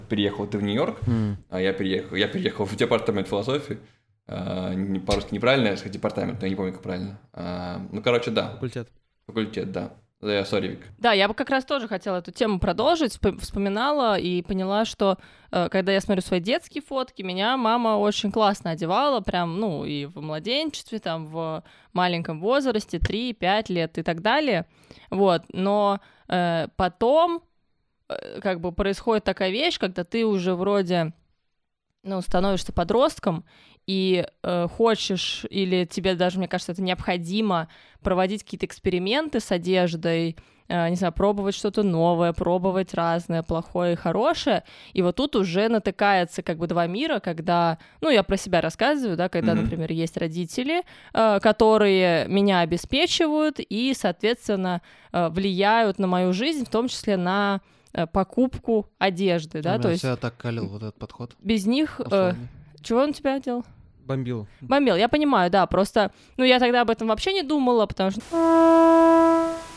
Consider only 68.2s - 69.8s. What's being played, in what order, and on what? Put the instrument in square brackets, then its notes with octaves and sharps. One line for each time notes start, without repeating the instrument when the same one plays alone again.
[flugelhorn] E4